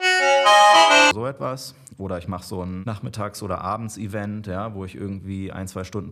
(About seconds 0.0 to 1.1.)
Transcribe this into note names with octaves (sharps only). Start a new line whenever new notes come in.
F#4
C#4
D#5 G#5 C6
E4 G#4 C6
D4 C5